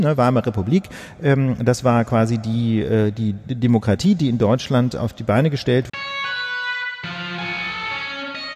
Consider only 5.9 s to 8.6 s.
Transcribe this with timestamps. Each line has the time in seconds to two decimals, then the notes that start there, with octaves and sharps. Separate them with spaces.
5.94 C#5
6.25 B4
7.04 F3 F4
7.39 A4 G#5
7.91 C#4
8.35 D#5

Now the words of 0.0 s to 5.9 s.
Ne, Weimarer Republik, ähm, das war quasi die, äh, die Demokratie, die in Deutschland auf die Beine gestellt